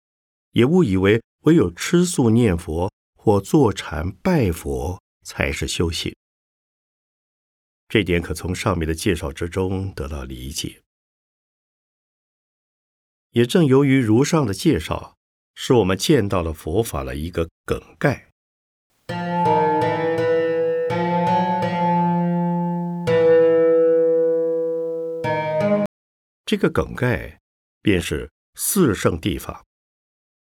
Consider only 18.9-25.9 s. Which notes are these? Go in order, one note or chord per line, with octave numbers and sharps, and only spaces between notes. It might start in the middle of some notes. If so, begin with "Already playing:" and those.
F3
D#3
E3
E3
F3
F#3
F3
E3
D#3
G#3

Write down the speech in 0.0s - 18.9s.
也误以为唯有吃素念佛或坐禅拜佛才是修行。这点可从上面的介绍之中得到理解。也正由于如上的介绍，使我们见到了佛法的一个梗概。